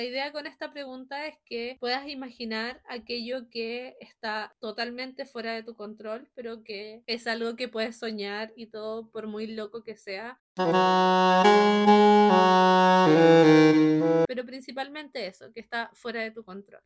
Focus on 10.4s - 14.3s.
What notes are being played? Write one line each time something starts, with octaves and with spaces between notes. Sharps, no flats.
F#3
E3
F#3
G#3
G#3
F#3
D#3
E3
D#3
D#3
E3